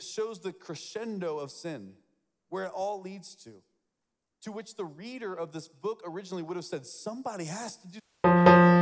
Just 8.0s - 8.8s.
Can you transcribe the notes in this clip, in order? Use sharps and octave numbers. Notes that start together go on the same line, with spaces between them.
F3
F3